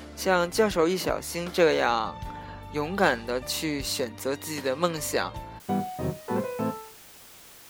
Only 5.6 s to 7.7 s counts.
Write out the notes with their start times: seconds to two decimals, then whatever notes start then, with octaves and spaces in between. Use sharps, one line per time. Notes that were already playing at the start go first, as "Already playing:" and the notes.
5.68 G2 E3 G3 B3 F#5
5.99 E2 C3 D#3 F#3 D#5
6.28 A2 G3 B3 F#4 A4 B4
6.36 C5
6.44 B4
6.58 A2 E3 A3 C4 A4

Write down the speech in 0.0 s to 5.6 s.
像教授易小星这样勇敢的去选择自己的梦想，